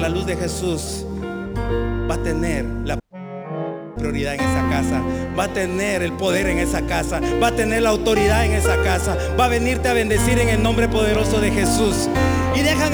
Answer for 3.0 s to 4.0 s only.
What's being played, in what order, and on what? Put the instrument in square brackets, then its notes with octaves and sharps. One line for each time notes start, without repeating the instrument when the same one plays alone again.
[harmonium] C#3 [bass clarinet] F#3
[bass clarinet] D#3 [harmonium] E3 G#3 C#4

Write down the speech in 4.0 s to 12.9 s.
prioridad en esa casa, va a tener el poder en esa casa, va a tener la autoridad en esa casa, va a venirte a bendecir en el nombre poderoso de Jesús. Y dejan